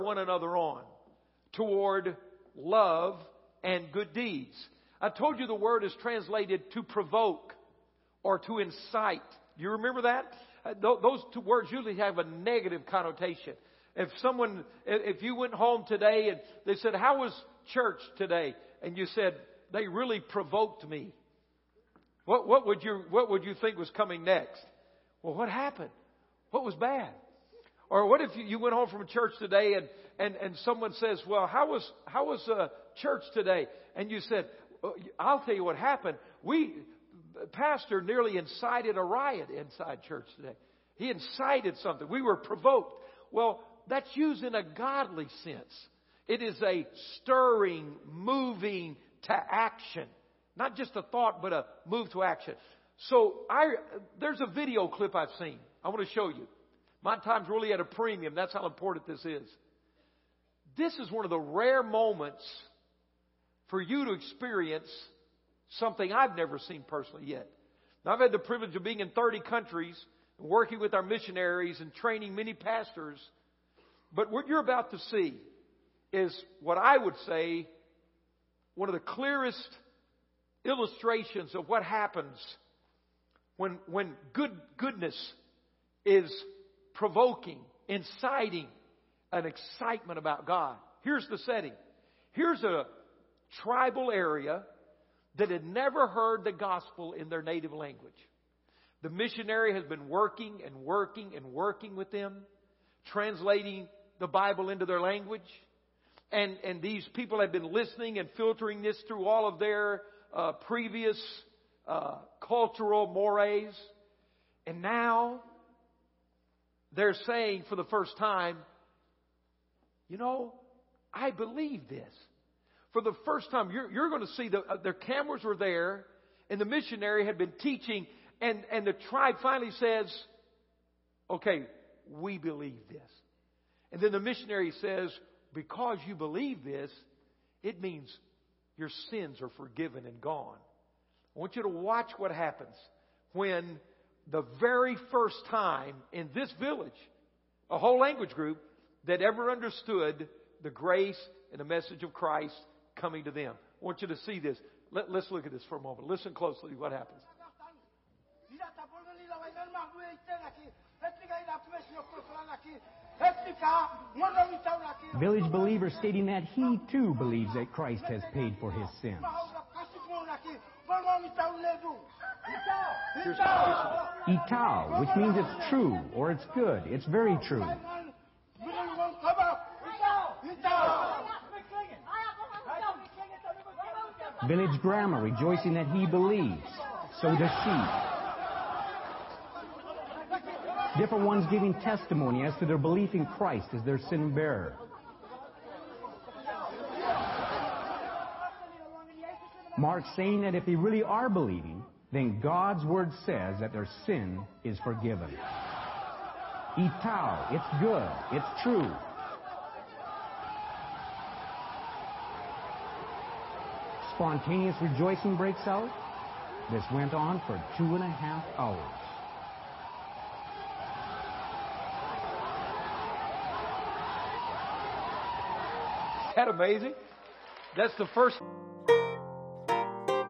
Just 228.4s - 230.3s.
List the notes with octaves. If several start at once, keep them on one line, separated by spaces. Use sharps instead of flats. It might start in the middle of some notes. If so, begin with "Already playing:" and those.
Already playing: G2 F3
F2 C3 A#4
A#2 G3 F4 A#4
G4 C5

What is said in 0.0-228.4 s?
one another on toward love and good deeds. I told you the word is translated to provoke or to incite. You remember that? Uh, those two words usually have a negative connotation. If someone, if you went home today and they said, how was church today? And you said, they really provoked me. What, what would you, what would you think was coming next? Well, what happened? What was bad? Or what if you went home from church today and, and, and someone says, well, how was, how was uh, church today? And you said, I'll tell you what happened. We, pastor nearly incited a riot inside church today. He incited something. We were provoked. Well, that's used in a godly sense. It is a stirring, moving to action. Not just a thought, but a move to action. So I, there's a video clip I've seen. I want to show you. My time's really at a premium. That's how important this is. This is one of the rare moments for you to experience something I've never seen personally yet. Now, I've had the privilege of being in 30 countries, and working with our missionaries and training many pastors. But what you're about to see is what I would say one of the clearest illustrations of what happens when, when good, goodness is provoking, inciting an excitement about God. Here's the setting. Here's a tribal area that had never heard the gospel in their native language. The missionary has been working and working and working with them, translating the Bible into their language. And, and these people have been listening and filtering this through all of their uh, previous uh, cultural mores. And now they're saying for the first time, you know, I believe this. For the first time, you're, you're going to see the, uh, their cameras were there, and the missionary had been teaching, and, and the tribe finally says, okay, we believe this. And then the missionary says, because you believe this, it means your sins are forgiven and gone. I want you to watch what happens when the very first time in this village, a whole language group that ever understood the grace and the message of Christ coming to them. I want you to see this. Let, us look at this for a moment. Listen closely what happens. Village believer stating that he too believes that Christ has paid for his sins. Itao, which means it's true or it's good. It's very true. Village grammar rejoicing that he believes. So does she. Different ones giving testimony as to their belief in Christ as their sin bearer. Mark saying that if they really are believing, then God's word says that their sin is forgiven. Itao, it's good, it's true. Spontaneous rejoicing breaks out. This went on for two and a half hours. that amazing? That's the first